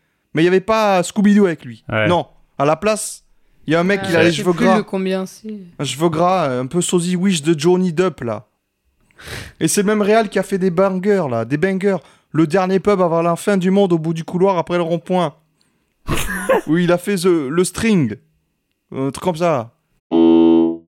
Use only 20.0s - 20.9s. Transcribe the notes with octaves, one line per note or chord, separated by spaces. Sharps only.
E2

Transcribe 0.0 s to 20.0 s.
Mais il n'y avait pas Scooby-Doo avec lui. Ouais. Non. À la place, il y a un mec, Ah, il a les cheveux gras. le combien c'est. Un cheveux gras, euh, un peu sosie wish de Johnny Depp là. Et c'est même Real qui a fait des bangers là, des bangers. Le dernier pub avant la fin du monde au bout du couloir après le rond-point. Où il a fait the- le string. Un truc comme ça.